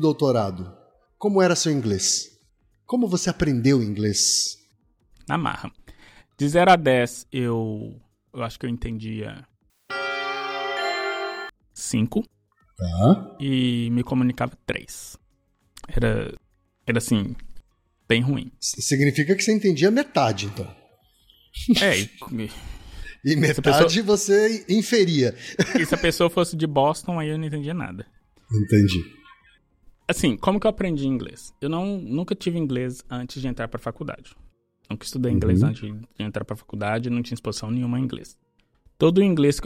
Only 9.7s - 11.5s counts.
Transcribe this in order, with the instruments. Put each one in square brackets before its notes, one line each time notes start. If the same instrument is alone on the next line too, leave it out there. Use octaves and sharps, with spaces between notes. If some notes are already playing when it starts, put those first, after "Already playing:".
[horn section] C#3 [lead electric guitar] G4 [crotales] F6
[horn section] A3 A#3 F4 [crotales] A6 G7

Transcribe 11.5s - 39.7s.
5. Tá. E me comunicava 3. Era, era assim, bem ruim. Significa que você entendia metade, então. É, e, e metade pessoa, você inferia. E se a pessoa fosse de Boston, aí eu não entendia nada. Entendi. Assim, como que eu aprendi inglês? Eu não, nunca tive inglês antes de entrar para a faculdade. Nunca estudei inglês uhum. antes de entrar para a faculdade, não tinha exposição nenhuma em inglês. Todo o inglês que